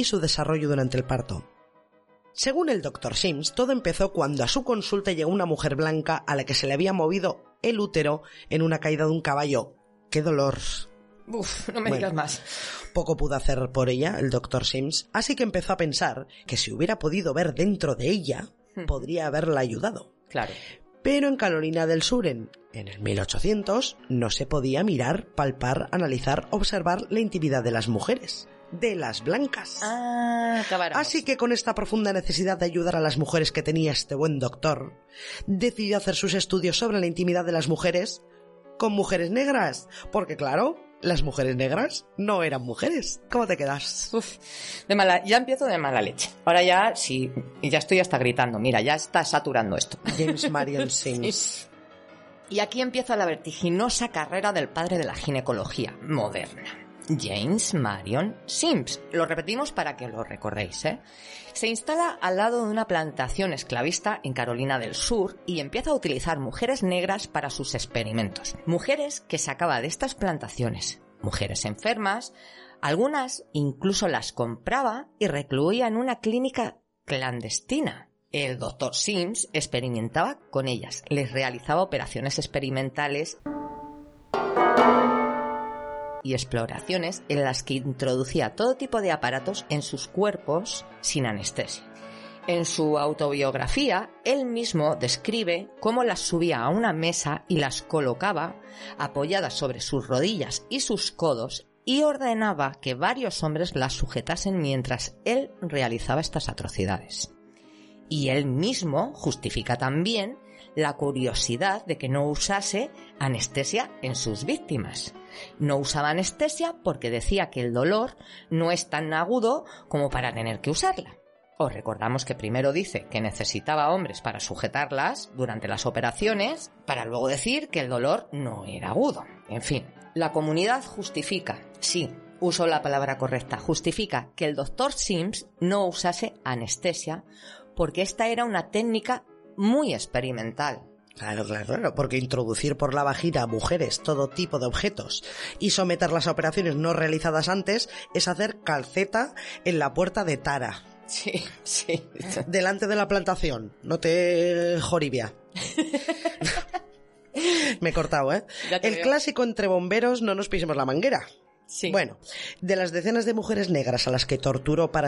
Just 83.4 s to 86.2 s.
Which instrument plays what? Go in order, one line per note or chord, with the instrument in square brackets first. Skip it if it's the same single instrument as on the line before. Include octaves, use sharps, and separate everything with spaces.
[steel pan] D4
[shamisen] F3 [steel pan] G4
[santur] A#3 D4 D#5 [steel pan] F4 B4 F#5
[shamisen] D3 F4 B5 [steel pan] B3 G#4 C5 [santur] A4 D5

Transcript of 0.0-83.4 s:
su desarrollo durante el parto. Según el Dr. Sims, todo empezó cuando a su consulta llegó una mujer blanca a la que se le había movido el útero en una caída de un caballo. ¡Qué dolor! Uf, no me Bueno. digas más. Poco pudo hacer por ella el Dr. Sims, así que empezó a pensar que si hubiera podido ver dentro de ella, podría haberla ayudado. Claro. Pero en Carolina del Sur, en, en el 1800, no se podía mirar, palpar, analizar, observar la intimidad de las mujeres, de las blancas. Ah. Así que con esta profunda necesidad de ayudar a las mujeres que tenía este buen doctor, decidió hacer sus estudios sobre la intimidad de las mujeres con mujeres negras. Porque claro, las mujeres negras no eran mujeres. ¿Cómo te quedas? Uf, de mala, ya empiezo de mala leche. Ahora ya, sí, y ya estoy hasta gritando. Mira, ya está saturando esto. James Marion Sims. Y aquí empieza la vertiginosa carrera del padre de la ginecología moderna. James Marion Sims. Lo repetimos para que lo recordéis, ¿eh? Se instala al lado de una plantación esclavista en Carolina del Sur y empieza a utilizar mujeres negras para sus experimentos. Mujeres que sacaba de estas plantaciones. Mujeres enfermas. Algunas incluso las compraba y recluía en una clínica clandestina. El doctor Sims experimentaba con ellas, les realizaba operaciones experimentales